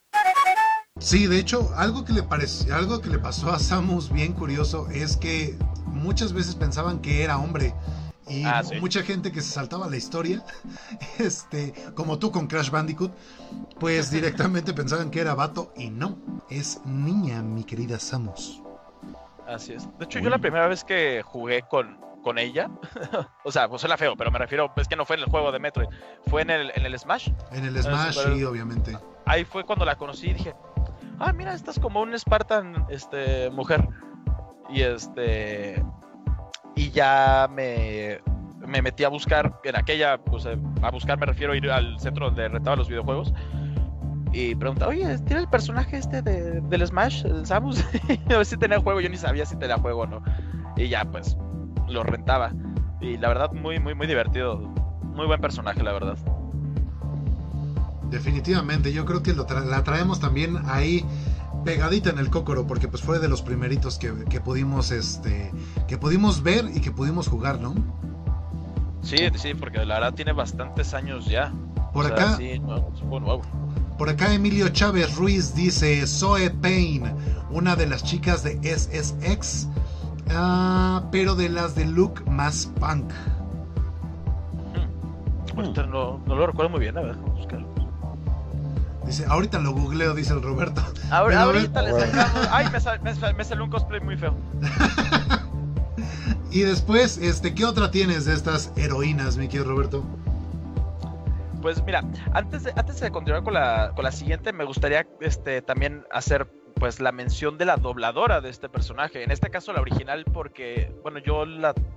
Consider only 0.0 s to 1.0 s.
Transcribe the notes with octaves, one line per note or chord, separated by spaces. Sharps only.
G#5
F#5
C#6
F#5
A5